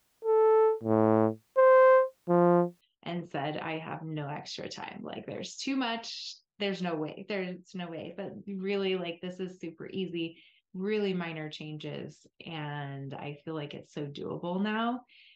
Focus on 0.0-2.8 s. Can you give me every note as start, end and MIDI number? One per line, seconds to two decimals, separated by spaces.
0.25 0.73 69
0.84 1.28 45
1.57 2.03 72
2.29 2.64 53